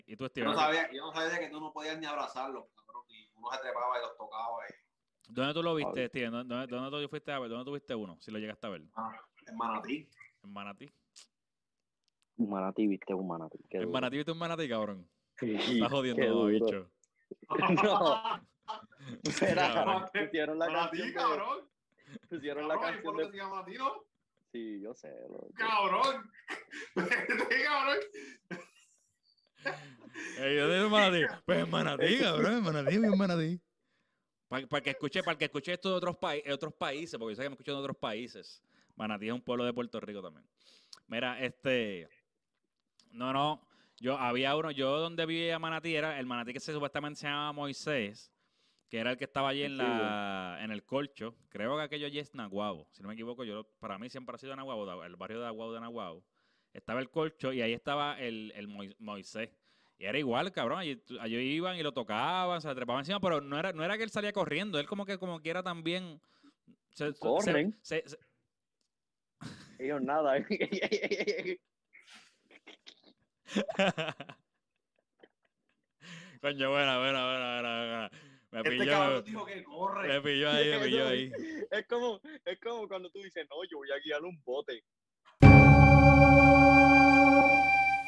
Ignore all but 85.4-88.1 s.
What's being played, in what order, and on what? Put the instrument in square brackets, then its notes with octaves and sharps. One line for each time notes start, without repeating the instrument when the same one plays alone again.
[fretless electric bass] D2 G#2 C#3 [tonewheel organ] C#4 [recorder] G5